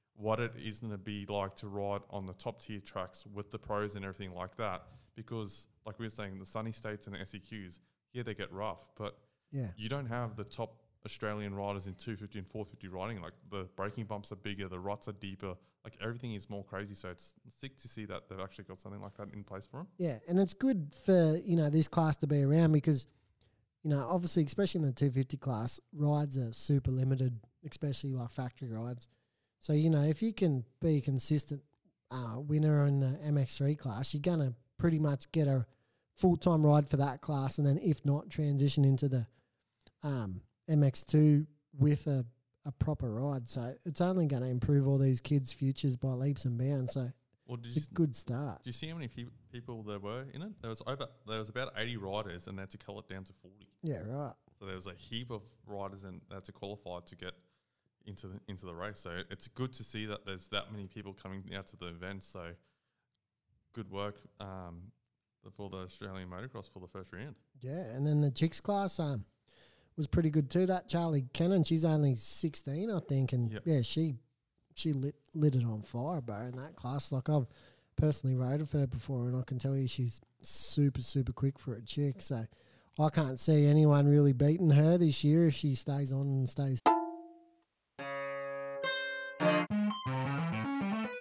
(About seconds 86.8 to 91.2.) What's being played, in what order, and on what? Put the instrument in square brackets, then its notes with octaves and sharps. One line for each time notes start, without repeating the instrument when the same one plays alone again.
[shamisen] E4 F4 A5
[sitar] C#3
C5
D3 F3 G#3
[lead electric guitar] G#3
C6
C3
C#3
E3
A2
C#4
G3
A3
B4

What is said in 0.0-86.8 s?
what it is going to be like to ride on the top tier tracks with the pros and everything like that. Because, like we were saying, the sunny states and the SEQs, yeah, they get rough, but Yeah. you don't have the top Australian riders in 250 and 450 riding. Like the braking bumps are bigger, the ruts are deeper, like everything is more crazy. So it's sick to see that they've actually got something like that in place for them. Yeah, and it's good for you know this class to be around because you know obviously especially in the 250 class rides are super limited, especially like factory rides. So you know if you can be a consistent uh, winner in the MX3 class, you're gonna pretty much get a full time ride for that class, and then if not, transition into the um, MX2 with a a proper ride. So it's only going to improve all these kids' futures by leaps and bounds. So Well, it's a good start. do you see how many pe- people there were in it? There was over, there was about 80 riders, and they had to cull it down to 40. Yeah, right. So there was a heap of riders and they had to qualify to get into the into the race. So it's good to see that there's that many people coming out to the event. So good work um, for the Australian motocross for the first round. Yeah, and then the chicks class um was pretty good too. That Charlie Cannon, she's only sixteen, I think, and Yep. yeah, she she lit lit it on fire, bro. In that class, like I've personally rode with her before, and I can tell you she's super super quick for a chick. So I can't see anyone really beating her this year if she stays on and stays